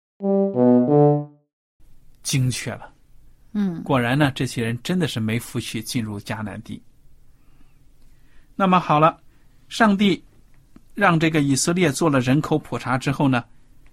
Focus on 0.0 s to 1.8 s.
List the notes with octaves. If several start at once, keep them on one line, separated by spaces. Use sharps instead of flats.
G3
B2
D3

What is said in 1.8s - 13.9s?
精确了。嗯果然呢，这些人真的是没福气进入迦南地。那么好了，上帝让这个以色列做了人口普查之后呢，